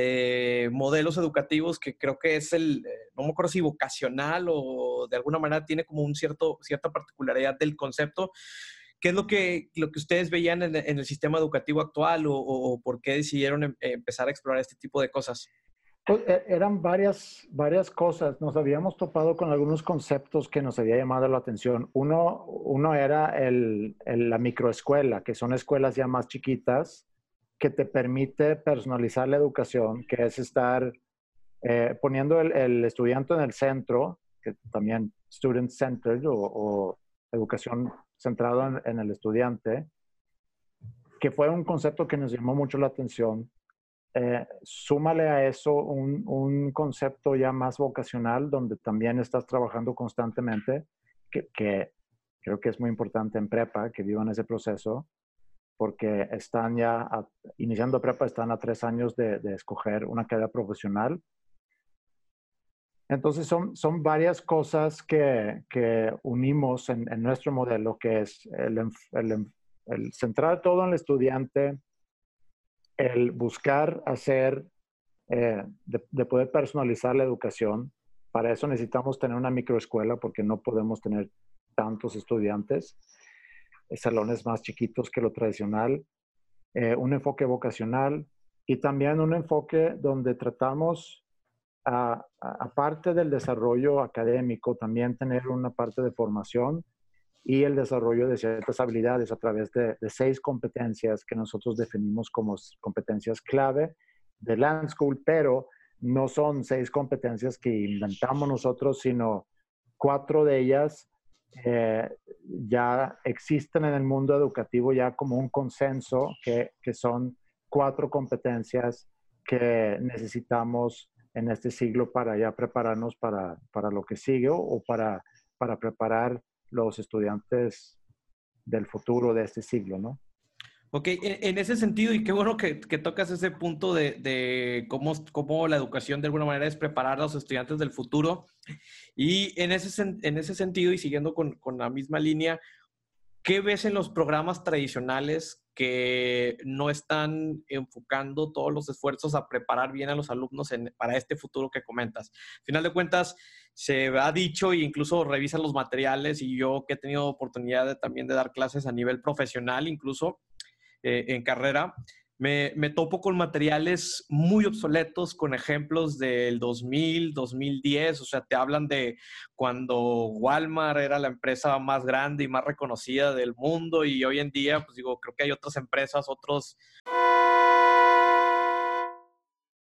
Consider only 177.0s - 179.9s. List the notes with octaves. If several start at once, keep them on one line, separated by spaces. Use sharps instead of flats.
F4 B4